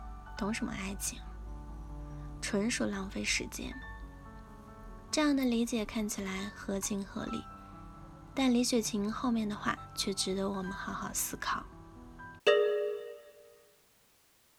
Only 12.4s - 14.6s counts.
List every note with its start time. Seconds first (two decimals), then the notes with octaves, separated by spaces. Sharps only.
12.47 G#4 A#4 D5 D#6 A#6 F7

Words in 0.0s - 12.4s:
懂什么爱情？纯属浪费时间。这样的理解看起来合情合理，但李雪琴后面的话却值得我们好好思考。